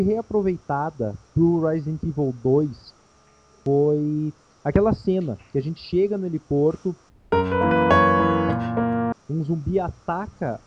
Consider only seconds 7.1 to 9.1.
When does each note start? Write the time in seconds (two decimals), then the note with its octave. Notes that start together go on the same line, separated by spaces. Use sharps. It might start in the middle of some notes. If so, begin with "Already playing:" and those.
7.32 F#2 A#4
7.52 B4
7.61 E3 A#3
7.71 B4
7.90 F#2 C#5
8.19 E3 A#3
8.48 A#2
8.77 A#3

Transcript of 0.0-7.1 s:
reaproveitada pro Resident Evil 2 foi aquela cena que a gente chega no heliporto,